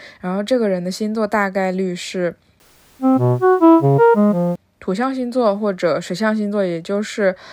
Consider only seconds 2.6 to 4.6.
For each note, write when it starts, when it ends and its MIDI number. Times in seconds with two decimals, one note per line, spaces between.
3.02 3.16 60
3.18 3.34 47
3.41 3.55 66
3.61 3.77 64
3.82 3.95 49
3.99 4.13 70
4.16 4.33 56
4.33 4.53 53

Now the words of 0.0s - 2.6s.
然后这个人的星座大概率是